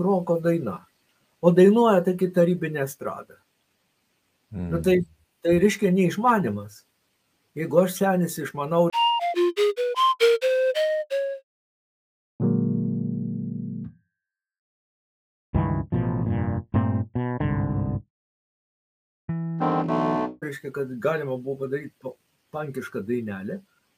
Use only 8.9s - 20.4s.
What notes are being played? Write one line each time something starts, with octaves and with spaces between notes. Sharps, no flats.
A#5
F5
F4
G#4
B4
C6
A#4
C5
D#5
C#5
A#2 D3 F#3 G#3 A#3
C#2 G2 D#3 E3
A1 B2 F3
F1 G2 A#2
G2 A#2 A3 C4
B2
G1 C2 G#2 D3
E3
G1 D3 D#3 C4
B1 D3 A3